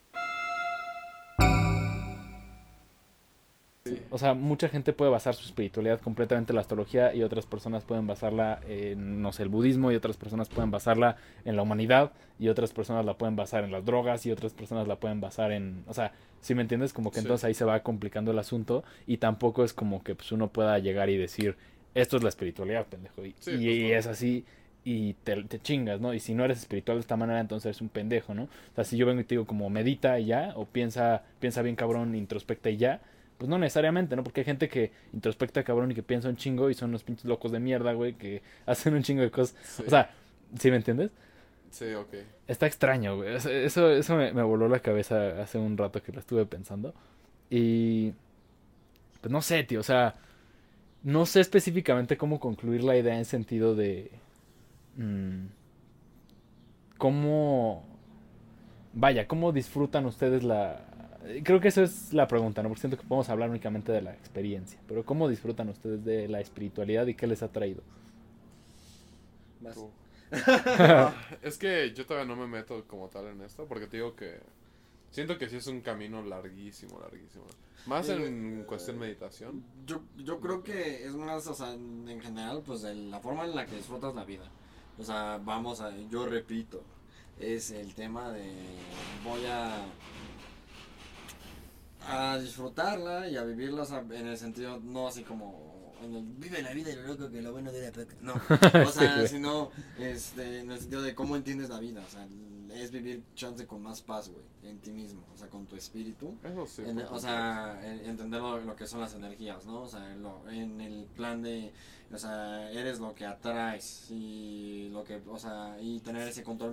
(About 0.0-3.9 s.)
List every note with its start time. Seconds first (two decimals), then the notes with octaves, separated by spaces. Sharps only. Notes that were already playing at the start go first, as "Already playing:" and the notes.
0.15 F5 E6
1.39 A1 G#2 G3 F#5 D7 D#7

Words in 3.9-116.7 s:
Sí. O sea, mucha gente puede basar su espiritualidad completamente en la astrología y otras personas pueden basarla en, no sé, el budismo y otras personas pueden basarla en la humanidad y otras personas la pueden basar en las drogas y otras personas la pueden basar en... O sea, si me entiendes? Como que Sí. entonces ahí se va complicando el asunto y tampoco es como que pues, uno pueda llegar y decir, esto es la espiritualidad, pendejo. Y, Sí, y- pues, y no. es así y te, te chingas, ¿no? Y si no eres espiritual de esta manera, entonces eres un pendejo, ¿no? O sea, si yo vengo y te digo como medita y ya, o piensa, piensa bien cabrón, introspecta y ya, pues no necesariamente, ¿no? Porque hay gente que introspecta cabrón y que piensa un chingo y son unos pinches locos de mierda, güey, que hacen un chingo de cosas. Sí. O sea, ¿sí me entiendes? Sí, ok. Está extraño, güey. Eso, eso, me voló la cabeza hace un rato que lo estuve pensando. Y... Pues no sé, tío, o sea... No sé específicamente cómo concluir la idea en sentido de... mm, ¿Cómo... Vaya, ¿cómo disfrutan ustedes la... Creo que esa es la pregunta, ¿no? Porque siento que podemos hablar únicamente de la experiencia. Pero ¿cómo disfrutan ustedes de la espiritualidad y qué les ha traído? Tú. Es que yo todavía no me meto como tal en esto, porque te digo que siento que sí es un camino larguísimo, larguísimo. Más en cuestión meditación. Yo, yo creo que es más, o sea, en en general, pues de la forma en la que disfrutas la vida. O sea, vamos a, yo repito, es el tema de voy a a disfrutarla y a vivirla, o sea, en el sentido, no así como en el, vive la vida y lo loco que lo bueno de la poco. No, o sea, sino este, en el sentido de cómo entiendes la vida, o sea, es vivir chance con más paz, güey, en ti mismo, o sea, con tu espíritu. Eso sí. En- o sea, en- entender lo, lo que son las energías, ¿no? O sea, en, lo- en el plan de, o sea, eres lo que atraes y lo que, o sea, y tener ese control